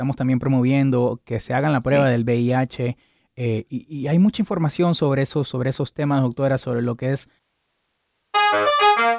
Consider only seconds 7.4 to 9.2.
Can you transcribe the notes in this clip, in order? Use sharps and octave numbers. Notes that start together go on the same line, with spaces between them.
G#4
G#2
D5
G#4
A#3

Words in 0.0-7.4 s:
Estamos también promoviendo que se hagan la prueba del VIH. Eh, y, hay mucha información sobre eso, sobre esos temas, doctora, sobre lo que es